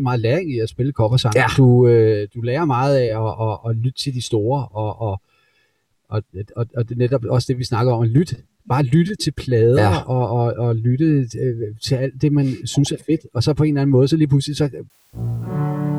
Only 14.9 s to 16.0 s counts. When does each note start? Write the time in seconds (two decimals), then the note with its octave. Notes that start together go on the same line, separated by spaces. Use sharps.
15.12 A#1
15.45 D3 F#3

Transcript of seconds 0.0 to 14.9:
meget læring i at spille coversange. Ja. Du, øh, du lærer meget af at, at, at lytte til de store, og, og, og, og, og det er netop også det, vi snakker om, at lytte. Bare lytte til plader, Ja. ja. og, og, og lytte øh, til alt det, man synes er fedt. Og så på en eller anden måde, så lige pludselig, så